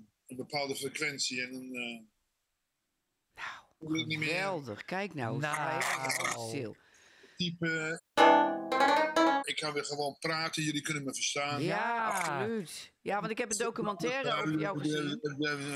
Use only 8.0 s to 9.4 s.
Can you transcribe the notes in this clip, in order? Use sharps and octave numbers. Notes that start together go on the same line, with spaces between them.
C3 E3 G#3 B3 D4
C4
C#4
D4
D#4
E4
C#4